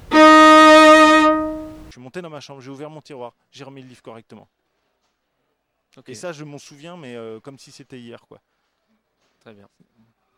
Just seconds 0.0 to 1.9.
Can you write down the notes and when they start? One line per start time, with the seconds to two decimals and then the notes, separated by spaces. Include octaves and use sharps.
0.13 D#4 D#5